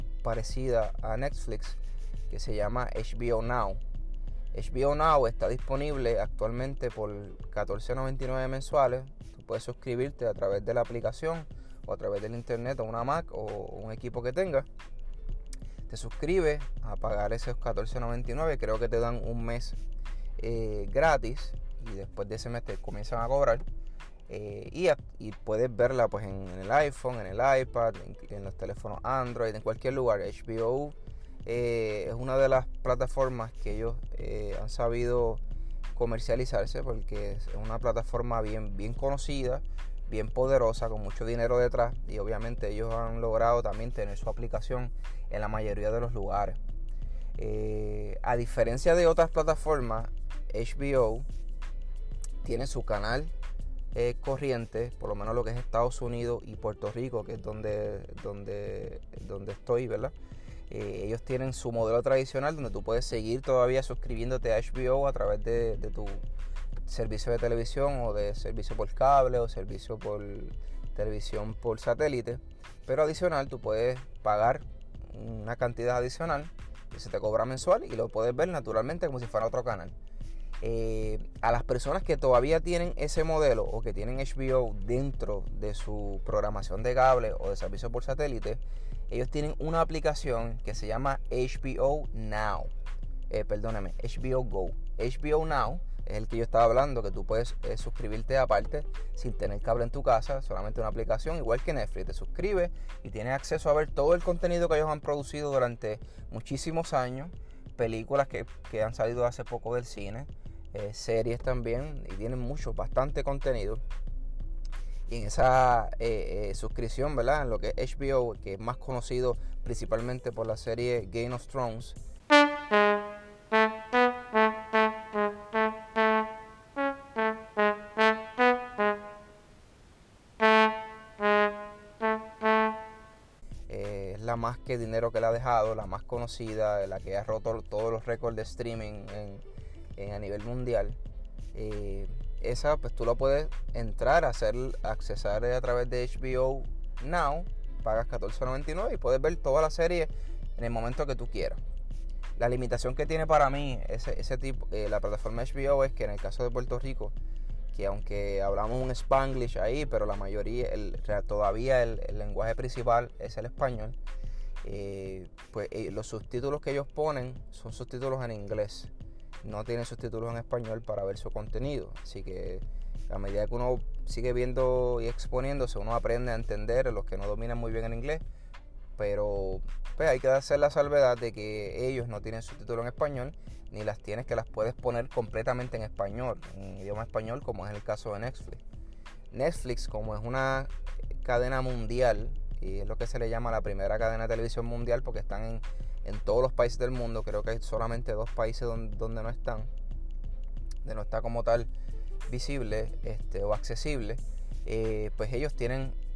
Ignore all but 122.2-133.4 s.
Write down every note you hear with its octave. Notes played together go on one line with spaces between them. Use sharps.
D4
G#3
A3
B3
A3
A3
G#3
A3
A3
C#4
A3
G#3
A3
B3
G#3
A3
G#3
A3
A3